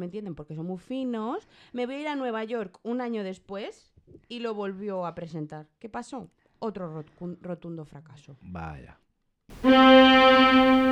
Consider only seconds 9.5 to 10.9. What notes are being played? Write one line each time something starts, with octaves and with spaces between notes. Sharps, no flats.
C4